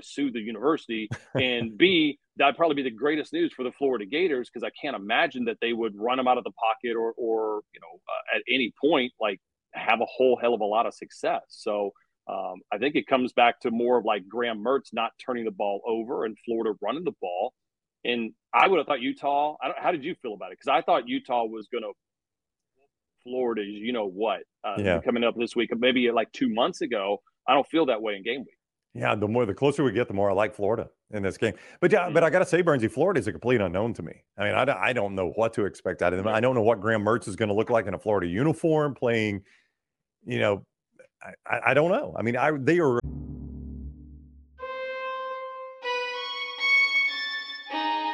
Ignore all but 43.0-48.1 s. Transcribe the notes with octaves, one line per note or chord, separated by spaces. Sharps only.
C#2 D3 B3 D4
C5
B4 B5
C#6
C#6 C#7
A6
D#4 G#4